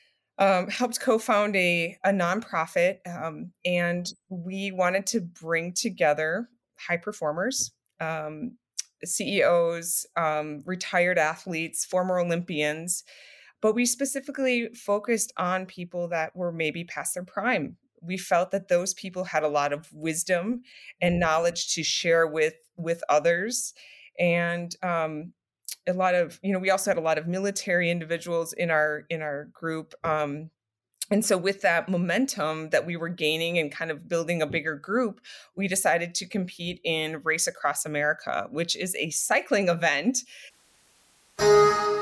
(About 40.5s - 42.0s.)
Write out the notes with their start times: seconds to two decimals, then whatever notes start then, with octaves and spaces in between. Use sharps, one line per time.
41.39 G#3 D#4 G#4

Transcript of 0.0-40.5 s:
um, helped co-found a, a nonprofit um, and we wanted to bring together high performers um, ceos um, retired athletes former olympians but we specifically focused on people that were maybe past their prime. We felt that those people had a lot of wisdom and knowledge to share with with others, and um, a lot of you know we also had a lot of military individuals in our in our group. Um, and so, with that momentum that we were gaining and kind of building a bigger group, we decided to compete in Race Across America, which is a cycling event.